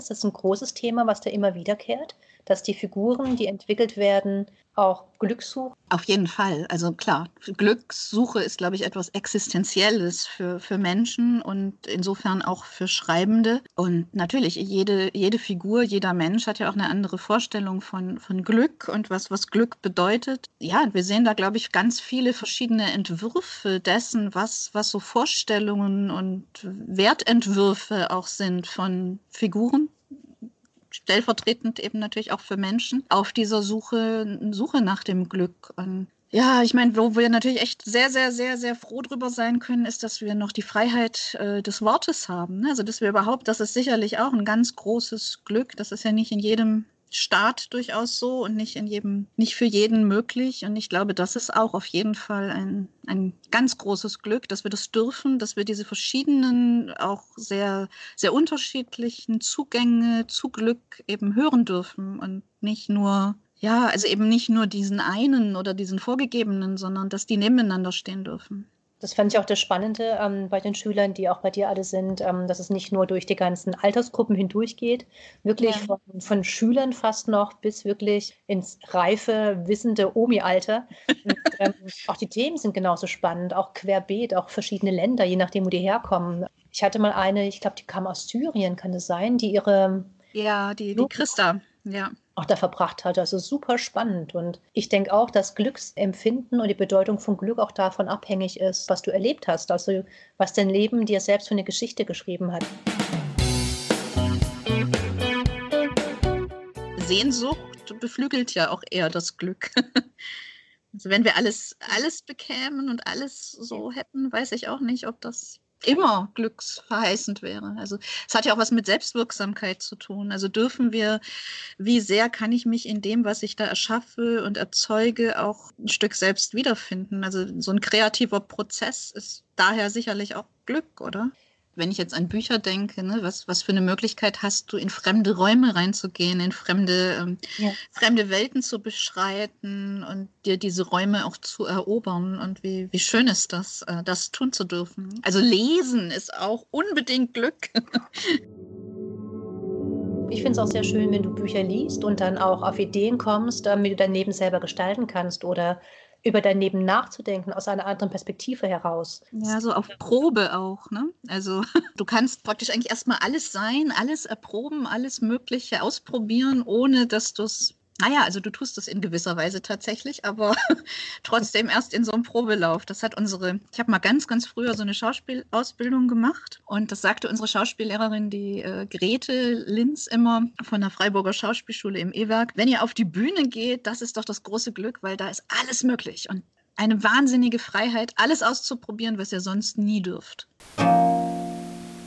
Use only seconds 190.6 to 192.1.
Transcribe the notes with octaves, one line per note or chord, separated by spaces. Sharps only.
F3 A#3 C#4 D#4